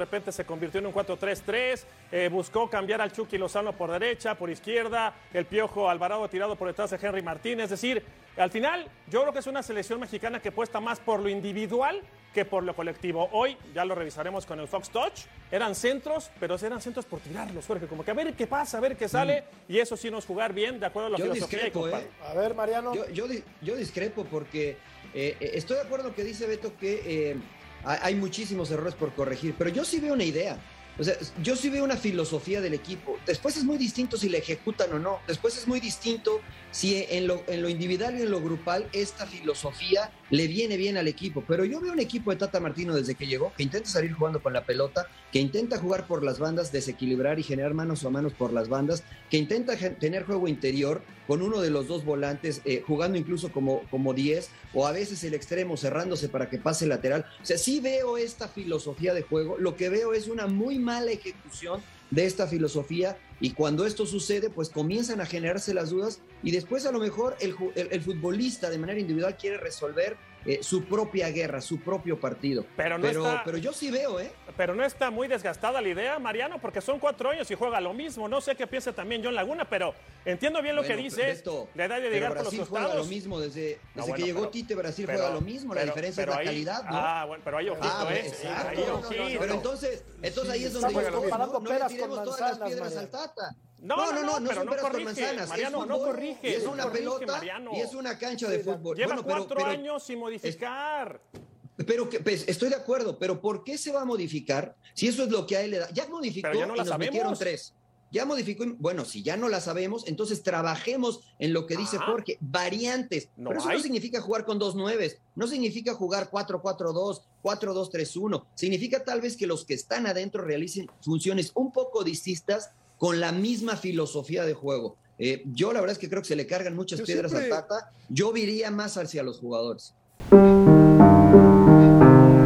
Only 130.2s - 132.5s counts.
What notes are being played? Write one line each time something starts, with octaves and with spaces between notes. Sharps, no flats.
G3
D#3
G2
G3
D#3
C3